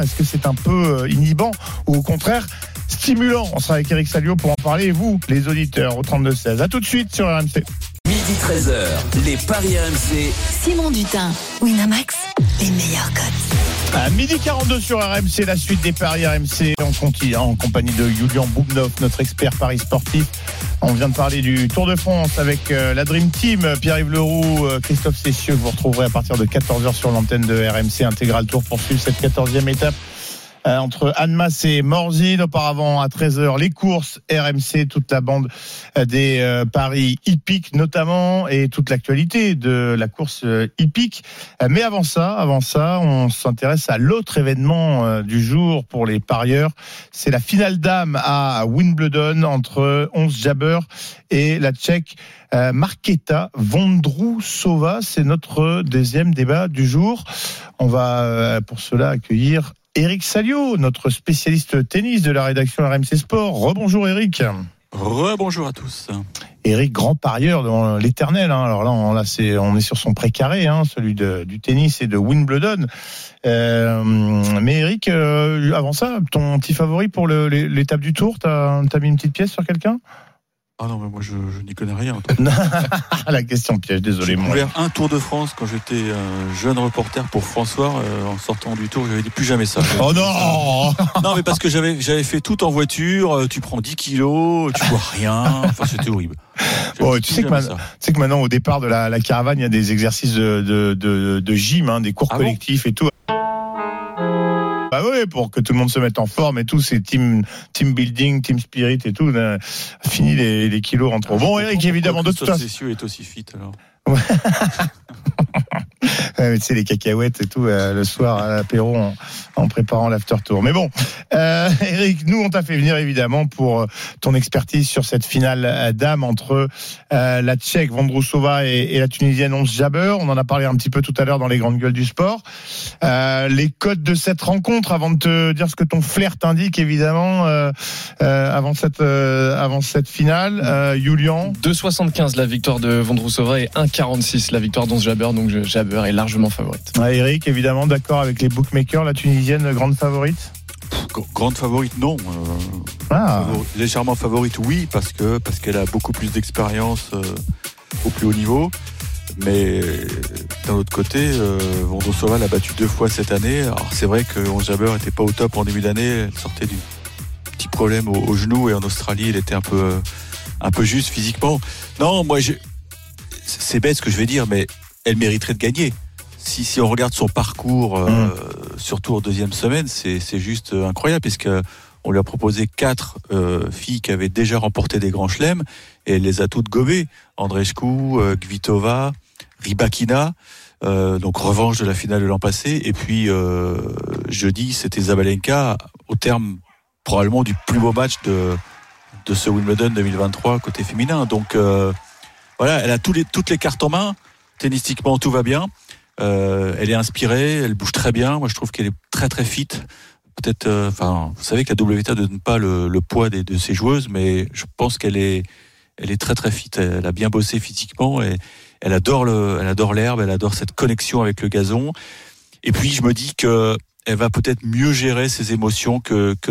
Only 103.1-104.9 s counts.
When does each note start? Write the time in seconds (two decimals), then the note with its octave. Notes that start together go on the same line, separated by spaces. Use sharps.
103.28 A3
103.75 G#3 D#4
104.18 F3 E4 G4 G#4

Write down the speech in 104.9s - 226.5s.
Ah ouais, pour que tout le monde se mette en forme et tout. C'est team, team building, team spirit et tout. Euh, Fini les, les kilos en trop. Bon, Je Eric, évidemment, de toute façon. Est aussi fit alors. Ouais, mais tu sais, les cacahuètes et tout, euh, le soir à l'apéro en, préparant l'after tour. Mais bon, euh, Eric, nous, on t'a fait venir évidemment pour euh, ton expertise sur cette finale dame entre la Tchèque Vondrousova et, la Tunisienne Ons Jabber. On en a parlé un petit peu tout à l'heure dans les grandes gueules du sport. Les codes de cette rencontre, avant de te dire ce que ton flair t'indique, évidemment, avant cette avant cette finale, Julian? 2,75 la victoire de Vondrousova et 1,46 la victoire d'Once Jabber. Donc Jabber est largement favorite. Ouais, Eric, évidemment, d'accord avec les bookmakers, la Tunisienne grande favorite? Gr- Grande favorite, non. euh, Ah. favori- légèrement favorite, oui, parce que parce qu'elle a beaucoup plus d'expérience euh, au plus haut niveau. Mais d'un autre côté, euh, Vondrousova l'a battu deux fois cette année. Alors c'est vrai que Ons Jabeur n'était pas au top en début d'année. Elle sortait du petit problème au, au genou et en Australie, elle était un peu un peu juste physiquement. Non, moi, je- c'est bête ce que je vais dire, mais elle mériterait de gagner. Si, si on regarde son parcours, euh, surtout en deuxième semaine, c'est juste euh, incroyable, puisque on lui a proposé quatre euh, filles qui avaient déjà remporté des grands chelems, et elle les a toutes gobées. Andreescu, euh, Kvitova, Ribakina, euh, donc revanche de la finale de l'an passé, et puis euh, jeudi, c'était Zabalenka, au terme probablement du plus beau match de, de ce Wimbledon 2023 côté féminin. Donc euh, voilà, elle a tous les, toutes les cartes en main. Tennistiquement, tout va bien. Euh, elle est inspirée, elle bouge très bien. Moi, je trouve qu'elle est très très fit. peut-être, euh, enfin, vous savez que la WTA ne donne pas le, le poids des, de ses joueuses, mais je pense qu'elle est, elle est très très fit. Elle a bien bossé physiquement et elle adore le, elle adore l'herbe, elle adore cette connexion avec le gazon. Et puis je me dis que elle va peut-être mieux gérer ses émotions que, que